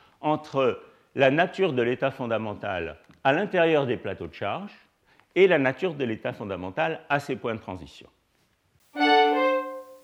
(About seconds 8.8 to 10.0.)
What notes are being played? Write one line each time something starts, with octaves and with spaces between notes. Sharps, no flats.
D4 A4 F#5
C5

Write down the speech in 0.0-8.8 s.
entre la nature de l'état fondamental à l'intérieur des plateaux de charge et la nature de l'état fondamental à ces points de transition.